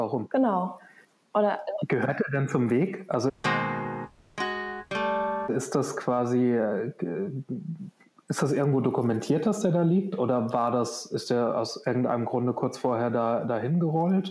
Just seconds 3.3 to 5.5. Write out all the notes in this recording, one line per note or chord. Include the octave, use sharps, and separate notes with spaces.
B2 D#3 G#3 A#3 F#4 C5
G#3 F#4
G3 A3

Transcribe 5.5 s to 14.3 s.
ist das quasi, äh, ist das irgendwo dokumentiert, dass der da liegt? Oder war das, ist der aus irgendeinem Grunde kurz vorher da, dahin gerollt?